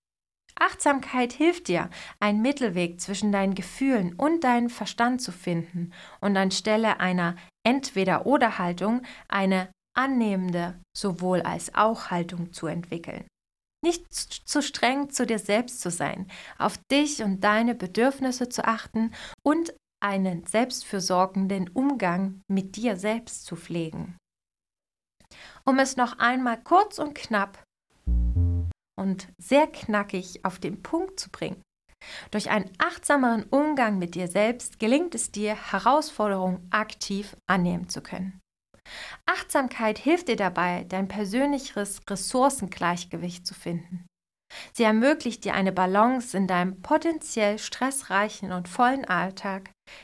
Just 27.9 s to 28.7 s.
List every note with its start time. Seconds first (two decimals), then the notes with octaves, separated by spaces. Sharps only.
28.07 A#1
28.35 F2